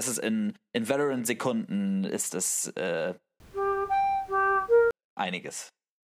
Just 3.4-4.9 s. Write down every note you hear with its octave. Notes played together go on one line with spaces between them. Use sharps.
G4
G5
G4
A#4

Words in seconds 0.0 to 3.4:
Das ist in, in Valorant-Sekunden ist das äh,